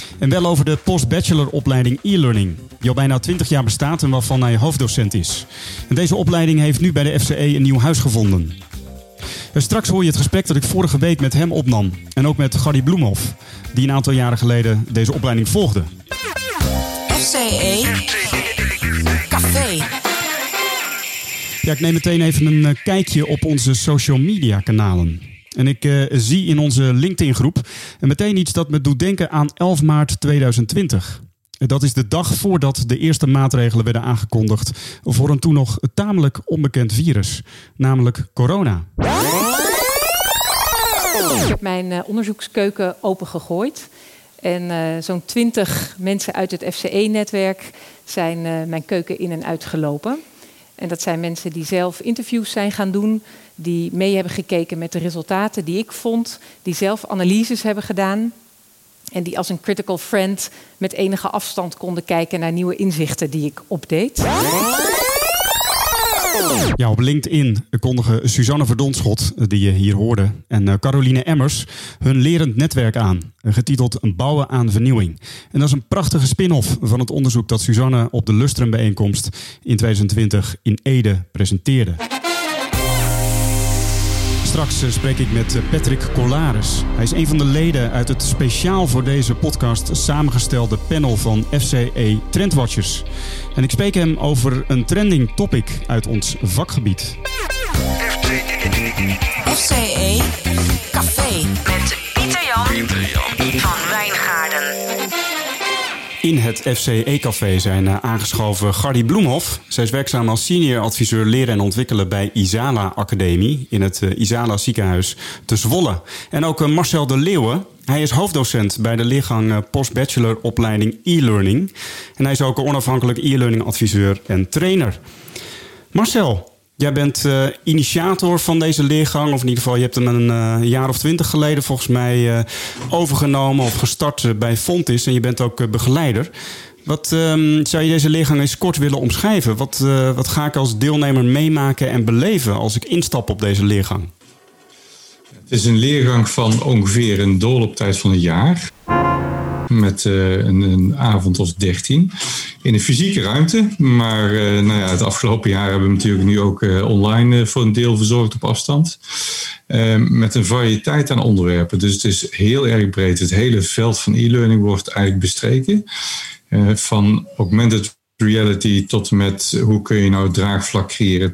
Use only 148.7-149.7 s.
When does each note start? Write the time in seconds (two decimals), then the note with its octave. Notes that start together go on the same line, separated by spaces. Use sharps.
148.88 F#1 E2 C#3 F3 F4
149.03 F4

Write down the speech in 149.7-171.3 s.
Met eh, een, een avond of dertien. In een fysieke ruimte. Maar eh, nou ja, het afgelopen jaar hebben we natuurlijk nu ook eh, online voor een deel verzorgd op afstand. Eh, met een variëteit aan onderwerpen. Dus het is heel erg breed. Het hele veld van e-learning wordt eigenlijk bestreken. Van augmented reality tot en met hoe kun je nou draagvlak creëren.